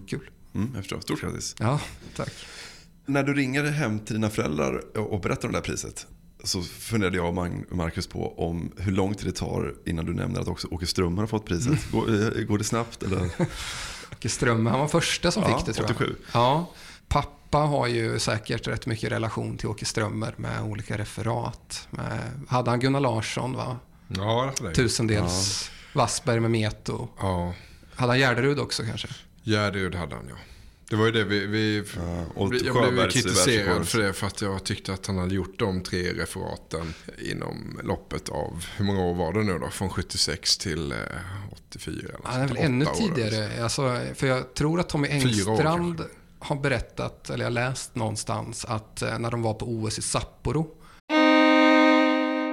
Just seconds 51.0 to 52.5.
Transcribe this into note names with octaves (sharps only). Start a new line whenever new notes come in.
C4 D#4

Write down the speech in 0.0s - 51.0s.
Kul. Mm, jag förstår. Stort grattis. Ja, tack. När du ringer hem till dina föräldrar och berättar om det här priset så funderade jag och Marcus på om hur lång tid det tar innan du nämner att också Åke Strömmer har fått priset. Går, eh, går, det snabbt eller? Åke Strömmer, han var första som ja, fick det tror 87. jag. Ja, pappa har ju säkert rätt mycket relation till Åke Strömmer med olika referat. Med, hade han Gunnar Larsson va? Ja, det Tusendels ja. Wassberg med Meto. Ja. Hade han Gärderud också kanske? Gärderud hade han ja. Det var ju det vi... vi, ja, vi jag blev kritiserad för det för att jag tyckte att han hade gjort de tre referaten inom loppet av, hur många år var det nu då? Från 76 till 84 eller Han är väl ännu tidigare. Alltså, för jag tror att Tommy Engstrand har berättat, eller jag läst någonstans, att eh, när de var på OS i Sapporo,